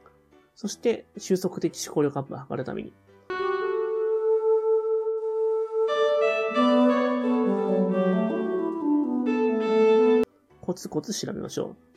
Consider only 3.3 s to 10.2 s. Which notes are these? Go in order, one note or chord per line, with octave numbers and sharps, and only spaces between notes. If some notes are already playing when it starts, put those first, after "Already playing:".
Already playing: F#4
G4
A4
A4
D5
E5
A3
B3 D5
C#5
B3 A4
G3
A4
F#3
F#3 G4
A3
E4
F#4
E4
E4
D4
B3
B3 A4
A3
A4
G3
A3
A3
B3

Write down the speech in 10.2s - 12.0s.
コツコツ調べましょう。